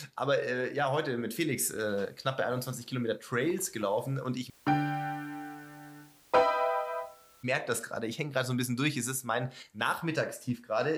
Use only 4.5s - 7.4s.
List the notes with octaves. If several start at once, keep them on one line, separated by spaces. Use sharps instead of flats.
D3 G5
B4 D#5 E5 G5 B5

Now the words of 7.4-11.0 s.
merke das gerade. Ich hänge gerade so ein bisschen durch. Es ist mein Nachmittagstief gerade.